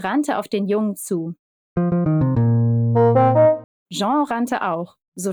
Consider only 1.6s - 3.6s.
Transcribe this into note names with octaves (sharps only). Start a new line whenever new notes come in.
F3
F3
D#3
C3
A#2
A#3
C4
D#4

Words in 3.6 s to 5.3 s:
Jean rannte auch, so